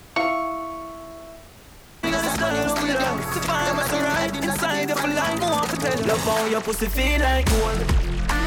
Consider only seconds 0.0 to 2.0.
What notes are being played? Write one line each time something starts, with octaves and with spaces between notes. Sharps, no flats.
E4 F5 C#6